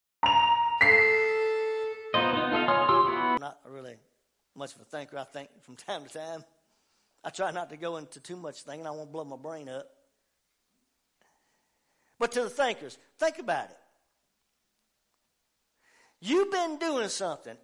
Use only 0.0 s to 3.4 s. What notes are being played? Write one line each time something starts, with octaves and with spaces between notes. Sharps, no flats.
A#5 F7
A4 B6 C7
B3 D#4 F4 C5 D#5
B3 D#4
F4 A4 D#5 F5
C#5 G#5 C6 D#6 F6
F4 G4 C6 E6
B3 E4 F#4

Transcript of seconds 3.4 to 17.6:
not really much of a thinker. I think from time to time. I try not to go into too much thinking. I won't blow my brain up. But to the thinkers, think about it. You've been doing something